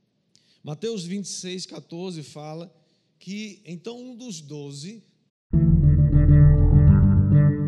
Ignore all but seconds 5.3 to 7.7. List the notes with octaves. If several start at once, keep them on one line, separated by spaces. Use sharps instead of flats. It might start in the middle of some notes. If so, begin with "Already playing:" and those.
D2 E3
E1
D3
D3
E1 D3
D3
E1
E1
G2 D3
G2
G2
G2
D3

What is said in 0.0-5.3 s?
Mateus 26, 14 fala que então um dos doze,